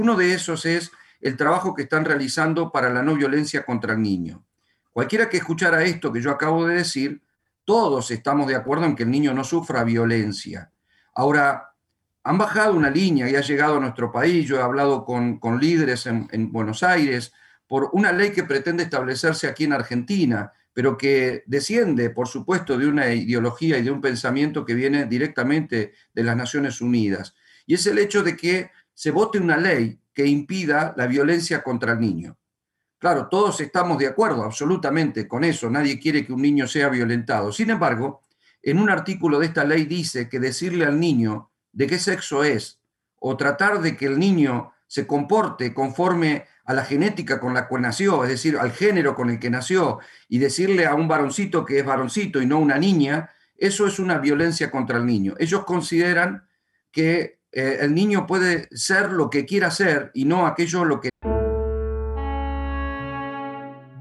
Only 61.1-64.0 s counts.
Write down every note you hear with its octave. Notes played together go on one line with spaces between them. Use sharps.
C#2 A2 A3 A5
C#4
C3